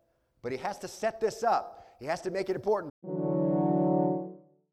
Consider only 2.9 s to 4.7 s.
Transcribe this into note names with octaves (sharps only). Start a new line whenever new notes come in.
D3 E3 F#3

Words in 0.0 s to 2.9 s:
But he has to set this up. He has to make it important